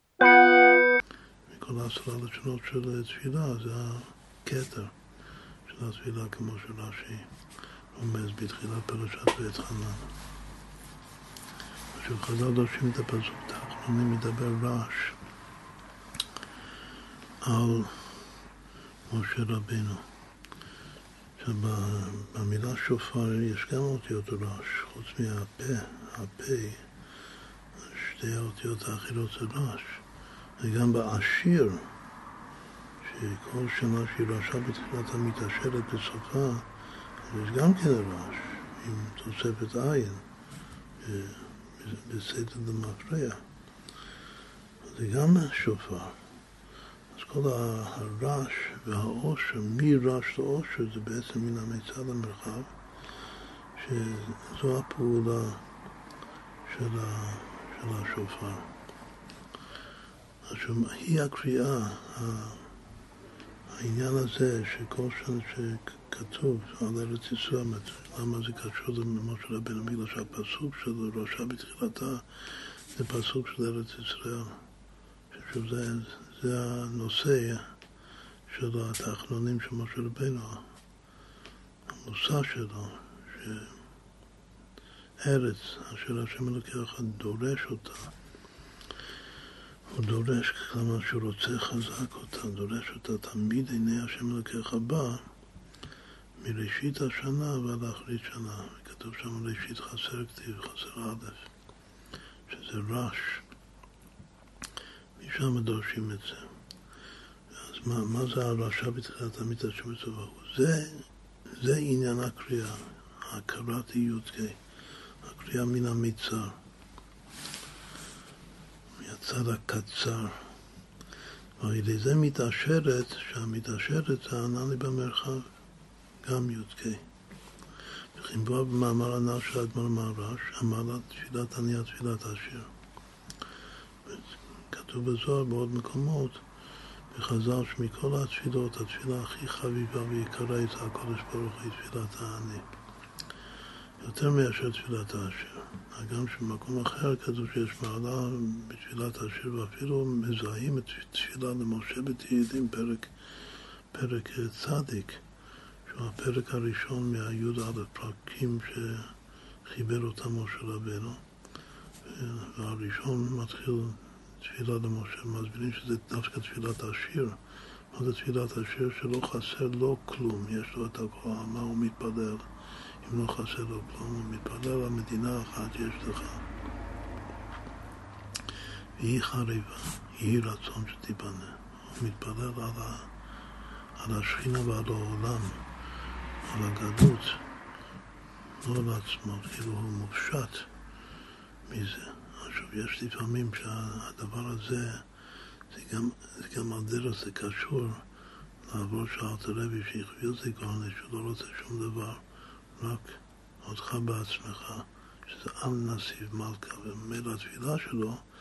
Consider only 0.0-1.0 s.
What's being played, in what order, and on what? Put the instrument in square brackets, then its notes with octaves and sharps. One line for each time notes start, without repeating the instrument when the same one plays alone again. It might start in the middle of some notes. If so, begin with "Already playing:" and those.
[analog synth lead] B3 [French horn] F4 [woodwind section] F#5 [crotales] G6 C#7